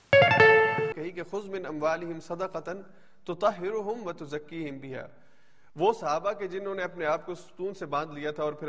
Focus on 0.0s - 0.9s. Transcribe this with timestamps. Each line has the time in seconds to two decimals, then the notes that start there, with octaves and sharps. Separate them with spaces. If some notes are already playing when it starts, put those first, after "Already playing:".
0.13 C#5
0.22 F5
0.31 A5
0.40 A4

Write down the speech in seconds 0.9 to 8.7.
کہی کہ خز من اموالہم صدقتن تو تطہرہم و تزکیہم بها وہ صحابہ کے جنہوں نے اپنے آپ کو ستون سے باندھ لیا تھا اور پھر